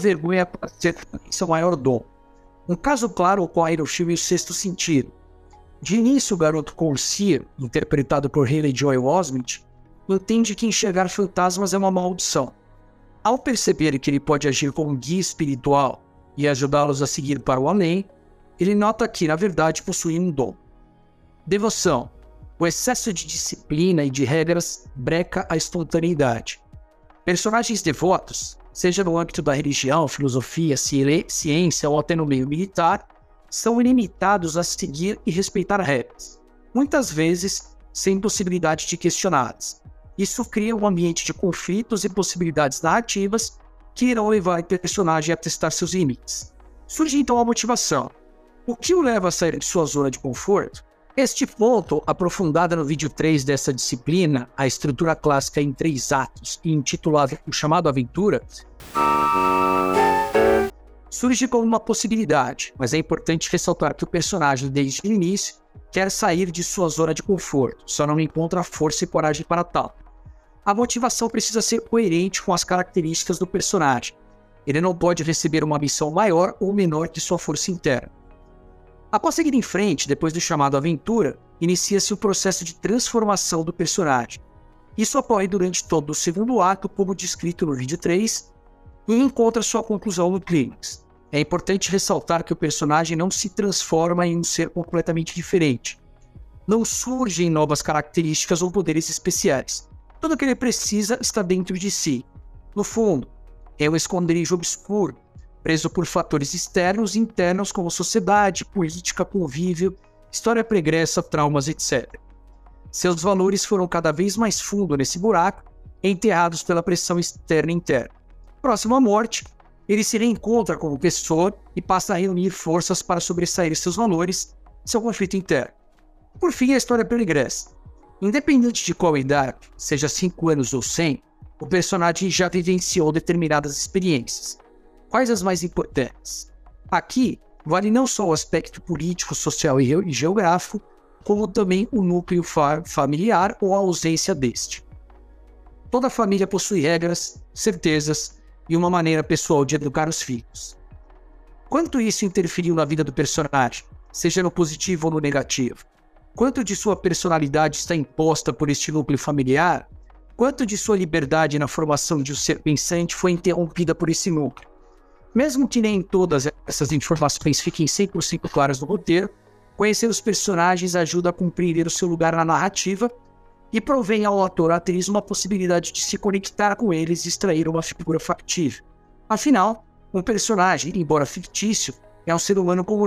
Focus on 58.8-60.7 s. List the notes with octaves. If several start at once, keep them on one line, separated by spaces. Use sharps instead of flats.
D2 A#5 D6 E6
F#2
G#4 C#5 G5 A5
D2 A2 G4 A4 C#5 F#5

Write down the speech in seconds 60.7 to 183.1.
surge como uma possibilidade, mas é importante ressaltar que o personagem, desde o início, quer sair de sua zona de conforto, só não encontra força e coragem para tal. A motivação precisa ser coerente com as características do personagem. Ele não pode receber uma missão maior ou menor de sua força interna. Após seguir em frente, depois do chamado aventura, inicia-se o processo de transformação do personagem. Isso ocorre durante todo o segundo ato, como descrito no vídeo 3, e encontra sua conclusão no clímax. É importante ressaltar que o personagem não se transforma em um ser completamente diferente. Não surgem novas características ou poderes especiais. Tudo o que ele precisa está dentro de si. No fundo, é um esconderijo obscuro, preso por fatores externos e internos como sociedade, política, convívio, história pregressa, traumas, etc. Seus valores foram cada vez mais fundo nesse buraco, enterrados pela pressão externa e interna. Próximo à morte, ele se reencontra com o pessoa e passa a reunir forças para sobressair seus valores, seu conflito interno. Por fim, a história pregressa. Independente de qual idade, seja 5 anos ou 100, o personagem já vivenciou determinadas experiências, Quais as mais importantes? Aqui vale não só o aspecto político, social e geográfico, como também o núcleo fa familiar ou a ausência deste. Toda família possui regras, certezas e uma maneira pessoal de educar os filhos. Quanto isso interferiu na vida do personagem, seja no positivo ou no negativo? Quanto de sua personalidade está imposta por este núcleo familiar? Quanto de sua liberdade na formação de um ser pensante foi interrompida por esse núcleo? Mesmo que nem todas essas informações fiquem 100% claras no roteiro, conhecer os personagens ajuda a compreender o seu lugar na narrativa e provém ao ator atriz uma possibilidade de se conectar com eles e extrair uma figura factível. Afinal, um personagem, embora fictício, é um ser humano como